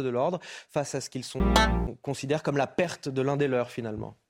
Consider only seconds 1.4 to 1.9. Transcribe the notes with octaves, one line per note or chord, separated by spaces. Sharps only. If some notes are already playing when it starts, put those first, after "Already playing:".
Already playing: A#1 A#2 G3
A3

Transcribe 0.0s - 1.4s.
de l'ordre face à ce qu'ils